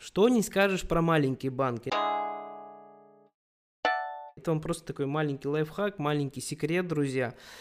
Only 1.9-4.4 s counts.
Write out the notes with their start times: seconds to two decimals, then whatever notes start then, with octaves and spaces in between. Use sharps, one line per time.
1.92 D3 G#3 E4 G#4
3.85 D5 E5 F#5 A5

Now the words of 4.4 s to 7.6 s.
Это вам просто такой маленький лайфхак, маленький секрет, друзья.